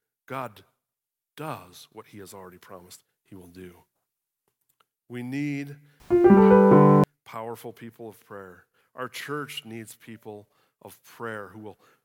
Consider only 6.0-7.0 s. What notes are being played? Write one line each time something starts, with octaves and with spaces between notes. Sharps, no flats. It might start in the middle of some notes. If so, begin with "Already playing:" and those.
F4
G4
G3
A4
B4
D3 B4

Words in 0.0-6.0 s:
God does what He has already promised He will do. We need